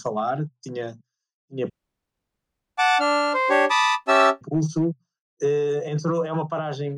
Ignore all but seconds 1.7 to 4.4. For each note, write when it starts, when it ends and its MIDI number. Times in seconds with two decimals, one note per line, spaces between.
2.78 2.98 78
2.78 2.98 81
2.78 2.98 86
3.00 3.33 62
3.00 3.33 89
3.34 3.49 72
3.50 3.65 62
3.50 3.65 67
3.50 3.65 73
3.70 3.94 81
3.70 3.94 83
3.70 3.94 86
3.70 3.94 87
4.08 4.29 61
4.08 4.29 67
4.08 4.29 76
4.08 4.29 81
4.08 4.29 88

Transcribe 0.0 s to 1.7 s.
falar, tinha, tinha